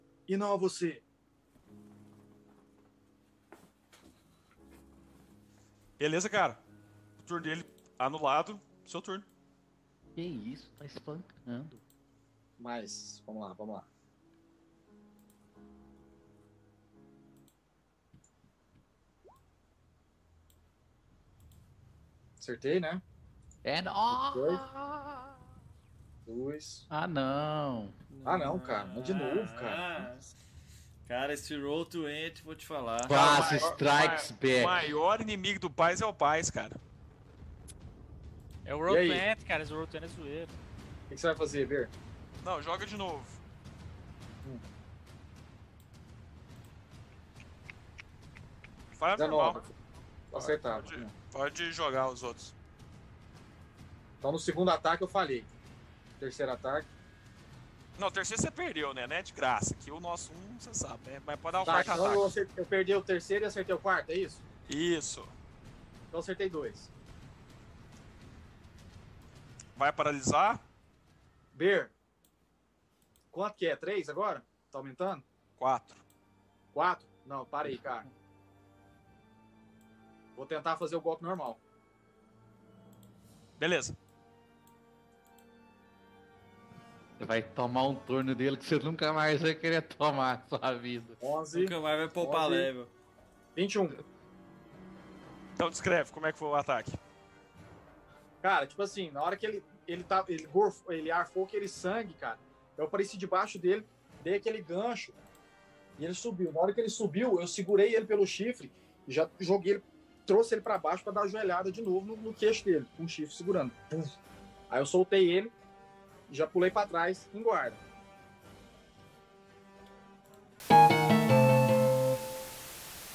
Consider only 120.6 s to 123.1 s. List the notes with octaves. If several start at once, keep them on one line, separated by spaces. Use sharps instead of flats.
D#3 G#5
D#3 F#5
A3 E5
C3 A5
A3
C3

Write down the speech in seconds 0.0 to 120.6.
E não a você. Beleza, cara. O turno dele anulado. Seu turno. Que isso, tá espancando. Mas, vamos lá, vamos lá. Acertei, né? É nó. Dois. Dois. Ah, não. Ah, não, cara. Não de novo, cara. Ah, Cara, esse Roll to Ent, vou te falar. Pass maior- strikes O back. maior inimigo do Paz é o Paz, cara. É o? Roll 20, cara. Esse Roll 20 é zoeiro. O que que você vai fazer, Ver? Não, joga de novo. Faz normal. 19. Acertado. Pode, pode jogar os outros. Então no segundo ataque eu falhei. Terceiro ataque. Não, o terceiro você perdeu, né? Não é de graça. Que o nosso um, você sabe, né? Mas pode dar um Tá, quarto então ataque. eu, acert- eu perdi o terceiro e acertei o quarto, é isso? Isso. Então acertei dois. Vai paralisar? Ber. Quanto que é? Três agora? Tá aumentando? Quatro. Quatro? Não, parei, cara. Vou tentar fazer o golpe normal. Beleza. Você vai tomar um turno dele que você nunca mais vai querer tomar na sua vida. 11, Nunca mais vai poupar Pode. level. 21. Então descreve como é que foi o ataque. Cara, tipo assim, na hora que ele, ele, tá, ele, gorfou, ele arfou aquele sangue, cara, eu apareci debaixo dele, dei aquele gancho e ele subiu. Na hora que ele subiu, eu segurei ele pelo chifre e já joguei ele, trouxe ele pra baixo pra dar a joelhada de novo no, no queixo dele, com o chifre segurando. Aí eu soltei ele já pulei pra trás em guarda.